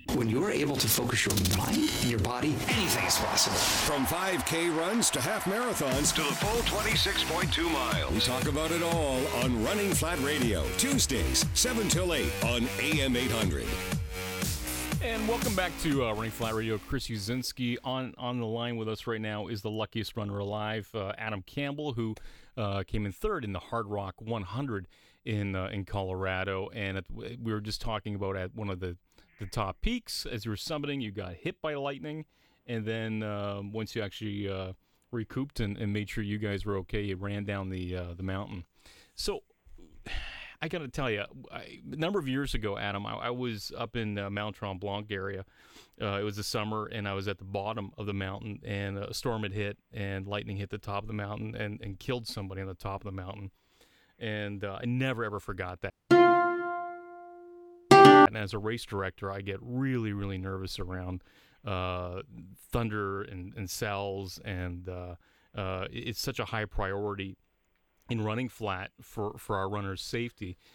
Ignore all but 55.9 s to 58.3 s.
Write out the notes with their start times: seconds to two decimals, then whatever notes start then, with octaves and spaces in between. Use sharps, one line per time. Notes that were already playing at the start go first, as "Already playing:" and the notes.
56.11 F4
57.91 G4
58.05 D4